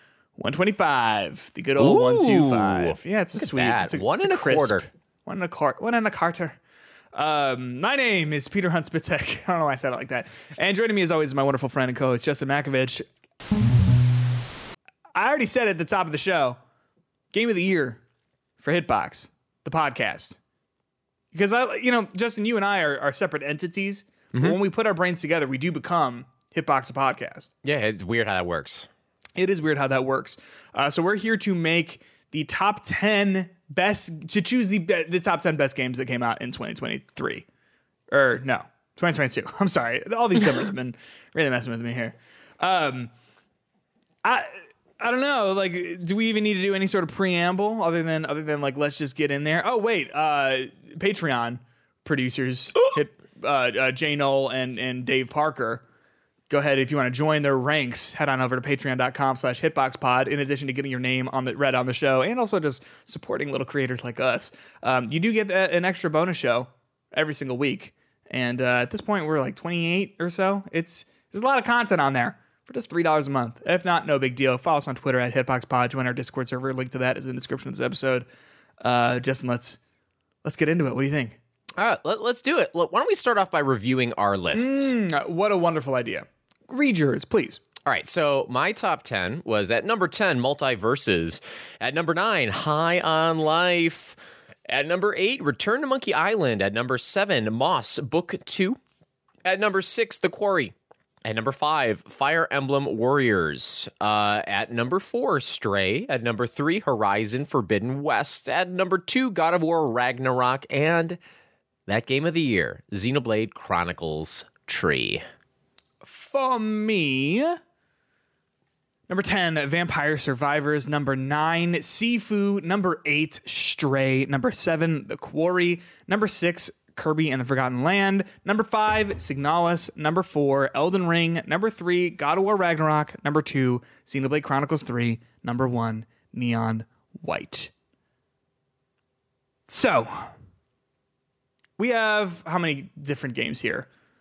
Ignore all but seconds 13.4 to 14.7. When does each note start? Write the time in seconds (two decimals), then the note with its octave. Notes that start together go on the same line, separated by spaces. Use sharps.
13.51 G#3
13.61 A#2
13.70 B2
13.79 F#2
13.88 B2